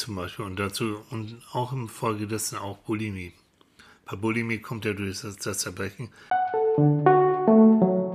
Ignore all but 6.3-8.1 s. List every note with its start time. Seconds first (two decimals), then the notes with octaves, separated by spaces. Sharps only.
6.31 F#5
6.54 A4
6.78 D3
7.06 F#4
7.48 A3
7.82 F#3